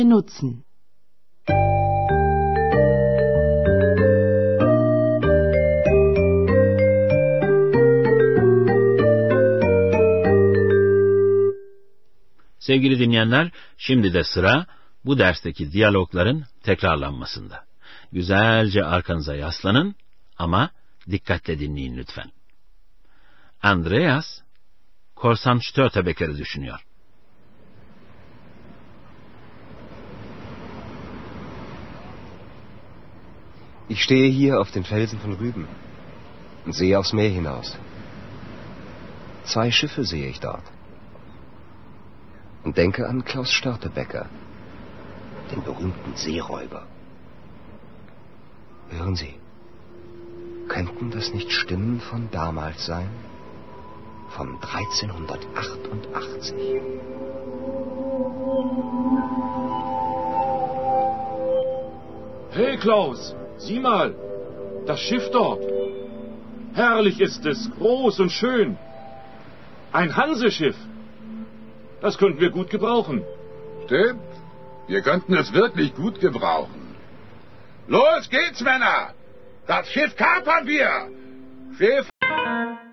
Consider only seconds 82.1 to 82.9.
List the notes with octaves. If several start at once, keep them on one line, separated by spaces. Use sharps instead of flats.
C5
D#4
B4
A#3